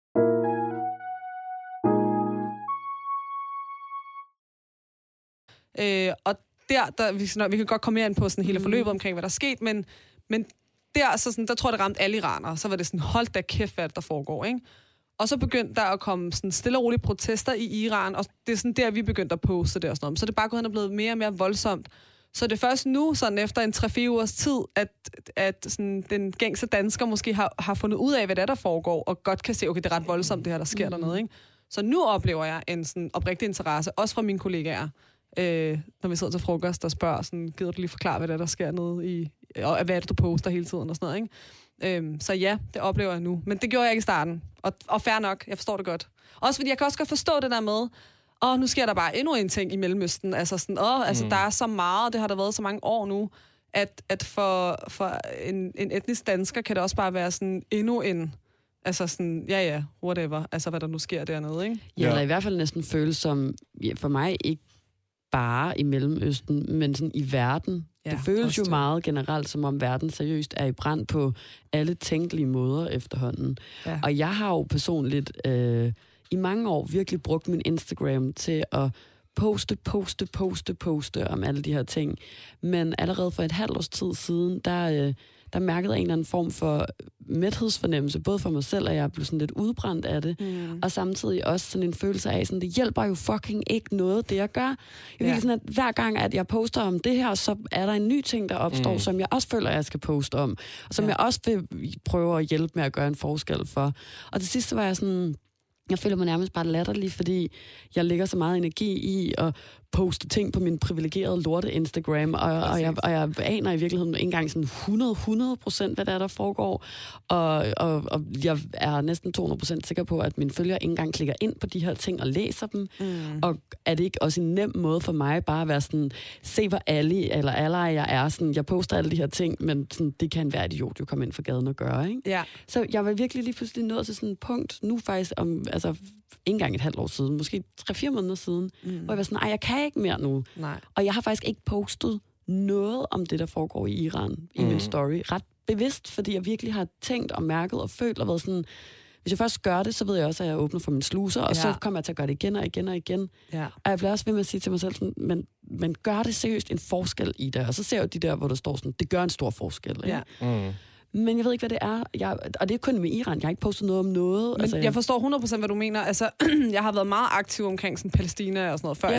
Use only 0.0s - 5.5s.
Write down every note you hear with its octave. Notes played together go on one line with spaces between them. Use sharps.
A#2 A#3 E4 A#4
G#5
F#5
F#5
A#2 G#3 D#4 G#4 G#5
G#5
C#6